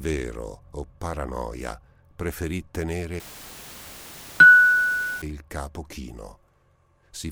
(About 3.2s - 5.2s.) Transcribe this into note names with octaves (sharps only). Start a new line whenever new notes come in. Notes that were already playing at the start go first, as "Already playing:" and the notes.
F#6